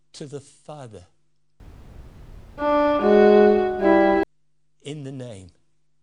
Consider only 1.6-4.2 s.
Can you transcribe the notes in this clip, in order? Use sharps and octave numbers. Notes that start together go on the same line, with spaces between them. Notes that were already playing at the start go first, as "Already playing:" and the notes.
D4
G#3 F#4
G3 E4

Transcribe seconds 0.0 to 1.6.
to the Father